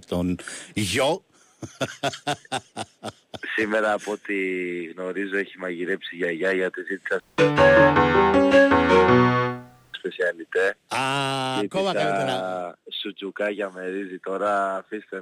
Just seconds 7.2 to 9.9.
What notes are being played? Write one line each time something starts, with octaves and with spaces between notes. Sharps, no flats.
D3 B4
E2 C#5
D3
E2
G3
C#4
C#4 C#5
E2
F#3 A#4
B2